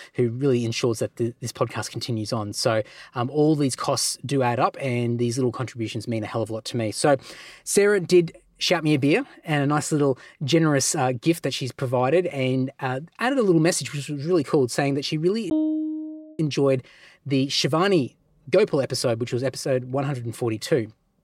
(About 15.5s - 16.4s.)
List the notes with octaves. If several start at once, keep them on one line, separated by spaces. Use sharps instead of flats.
D#4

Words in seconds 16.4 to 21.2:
enjoyed the Shivani Gopal episode, which was episode 142.